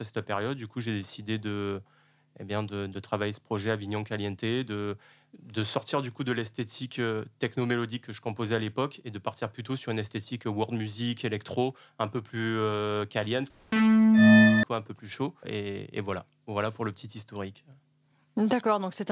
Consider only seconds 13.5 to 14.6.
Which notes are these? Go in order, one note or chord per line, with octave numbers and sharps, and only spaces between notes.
A3
A2 D#5 A6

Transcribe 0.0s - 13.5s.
cette période. Du coup, j'ai décidé de, eh bien, de, de, travailler ce projet Avignon Caliente, de, de sortir du coup de l'esthétique euh, techno-mélodique que je composais à l'époque et de partir plutôt sur une esthétique world music, électro, un peu plus euh, caliente,